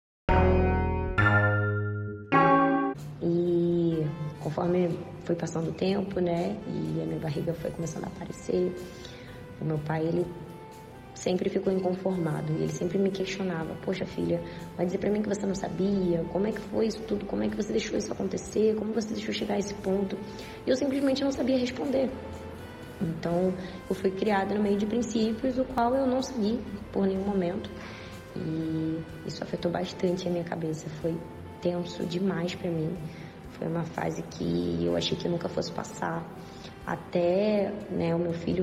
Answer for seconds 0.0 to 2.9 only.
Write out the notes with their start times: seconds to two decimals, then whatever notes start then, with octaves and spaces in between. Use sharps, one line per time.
0.29 E1 F#3
1.18 G#2 F6 A6
2.32 E3 C#4 G4 C#6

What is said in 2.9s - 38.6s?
E conforme foi passando o tempo, né, e a minha barriga foi começando a aparecer, o meu pai, ele sempre ficou inconformado e ele sempre me questionava: Poxa, filha, vai dizer para mim que você não sabia? Como é que foi isso tudo? Como é que você deixou isso acontecer? Como você deixou chegar a esse ponto? E eu simplesmente não sabia responder. Então, eu fui criada no meio de princípios, o qual eu não segui por nenhum momento. E isso afetou bastante a minha cabeça. Foi tenso demais para mim. Foi uma fase que eu achei que eu nunca fosse passar. Até né, o meu filho